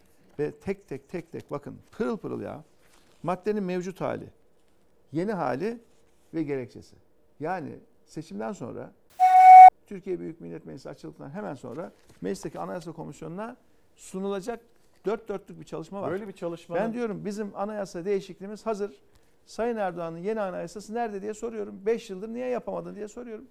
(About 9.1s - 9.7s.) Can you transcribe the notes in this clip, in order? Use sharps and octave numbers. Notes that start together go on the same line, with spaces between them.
F#5
F#5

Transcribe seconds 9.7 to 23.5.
Türkiye Büyük Millet Meclisi açıldıktan hemen sonra meclisteki Anayasa Komisyonu'na sunulacak dört dörtlük bir çalışma var. Böyle bir çalışma. Ben diyorum bizim anayasa değişikliğimiz hazır. Sayın Erdoğan'ın yeni anayasası nerede diye soruyorum. 5 yıldır niye yapamadın diye soruyorum.